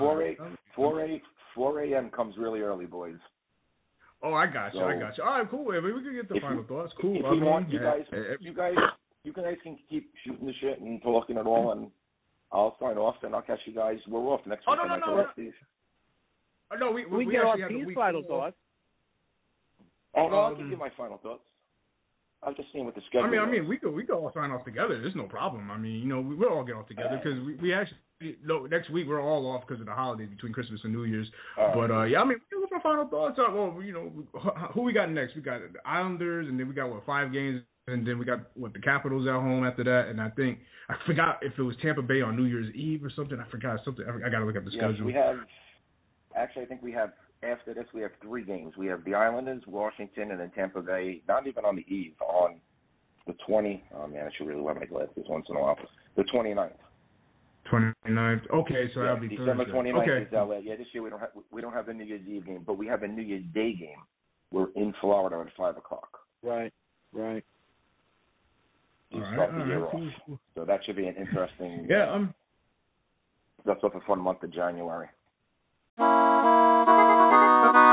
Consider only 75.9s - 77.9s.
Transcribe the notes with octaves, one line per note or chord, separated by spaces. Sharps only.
A#3 C#4 E4
A#3 E4
A#3 E4 F#4
G#4
G#4
F#4
B3 D#4 F#4 G#4
G#4
A#3 A#4
B3 D#4 F#4 B4